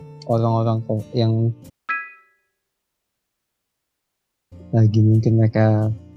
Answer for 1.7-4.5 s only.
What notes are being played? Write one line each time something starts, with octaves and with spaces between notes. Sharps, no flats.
E6 G#6 B6 D#7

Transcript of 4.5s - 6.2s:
lagi mungkin mereka